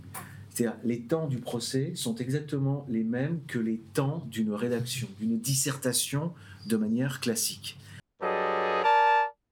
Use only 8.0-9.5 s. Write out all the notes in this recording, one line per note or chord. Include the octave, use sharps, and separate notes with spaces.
G2 F#3 G3 G#4 A4 D#5
A#4 D5 G#5 A5